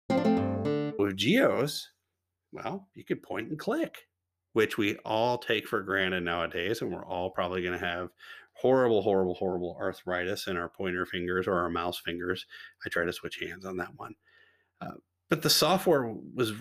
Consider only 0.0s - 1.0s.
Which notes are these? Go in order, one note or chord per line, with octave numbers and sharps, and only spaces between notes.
F3 C4
D4
A3 C4
G2
D3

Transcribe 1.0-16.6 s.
with Geos, well, you could point and click, which we all take for granted nowadays. And we're all probably going to have horrible, horrible, horrible arthritis in our pointer fingers or our mouse fingers. I try to switch hands on that one. Uh, but the software was